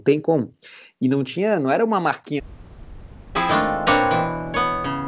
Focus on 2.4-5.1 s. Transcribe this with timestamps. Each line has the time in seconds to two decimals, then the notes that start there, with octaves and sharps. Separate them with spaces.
3.35 F3 C4 E4 G#4 E5
3.48 D#3 G#3 A3 D4 F4
3.87 A#2 C4 D4 B4 C#5 A#5
4.11 B2 E3
4.54 B3 C#5
4.84 C#3